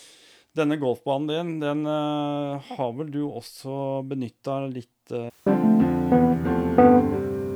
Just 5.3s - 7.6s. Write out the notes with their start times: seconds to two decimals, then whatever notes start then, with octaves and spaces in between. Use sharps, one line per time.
5.47 D3 F3 G3 C4
5.64 A3
5.79 F2 D3 F3
6.12 E2 C3 E3 B3
6.45 E2 C3 F3 A3 C4
6.78 G2 D3 A3 B3 C4
7.11 C3 G3 C4